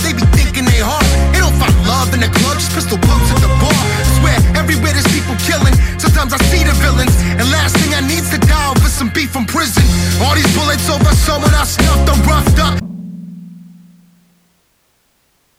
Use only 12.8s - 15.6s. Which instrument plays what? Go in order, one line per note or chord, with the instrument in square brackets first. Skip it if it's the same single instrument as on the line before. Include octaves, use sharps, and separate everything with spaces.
[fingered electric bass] F3 G3 A3 A#3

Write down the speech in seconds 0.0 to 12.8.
They be thinking they hard. They don't find love in the club, just pistol bumps at the bar. I Swear, everywhere there's people killing. Sometimes I see the villains. And last thing I need's to dial for some beef from prison. All these bullets over someone I snuffed or roughed up.